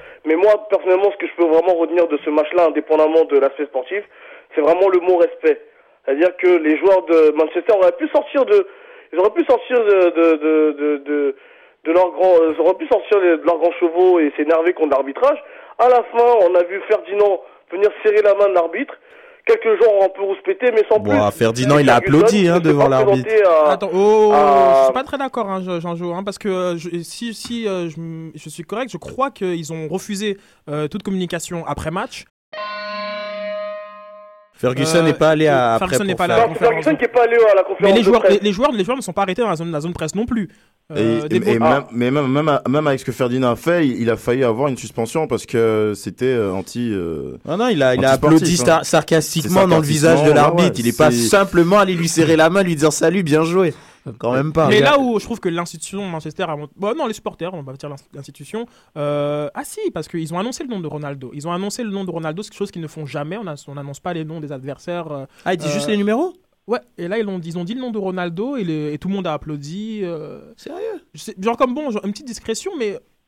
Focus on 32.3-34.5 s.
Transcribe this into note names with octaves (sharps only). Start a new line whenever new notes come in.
D#5 C6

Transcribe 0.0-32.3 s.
Mais moi personnellement ce que je peux vraiment retenir de ce match là indépendamment de l'aspect sportif c'est vraiment le mot respect. C'est-à-dire que les joueurs de Manchester auraient pu sortir de ils auraient pu sortir de de de de, de leurs grands, euh, ils auraient pu sortir les- de leurs grands chevaux et s'énerver contre l'arbitrage. À la fin, on a vu Ferdinand venir serrer la main de l'arbitre. Quelques joueurs ont un peu rouspété, mais sans plus. Bon, Ferdinand, Et il a Ferguson applaudi hein, devant l'arbitre. à- Attends, oh, à- je suis pas très d'accord, hein, Je- Jean-Jo, hein, parce que euh, je- si, si euh, je, suis correct, je crois qu'ils ont refusé euh, toute communication après match.